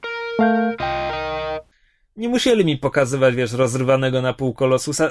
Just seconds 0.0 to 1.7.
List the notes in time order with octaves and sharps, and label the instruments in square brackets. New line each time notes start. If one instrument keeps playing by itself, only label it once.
[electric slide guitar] A#4
[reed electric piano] A3 F5 G6
[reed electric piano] C2 G5 [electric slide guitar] F4 D#5
[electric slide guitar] A#4 D#5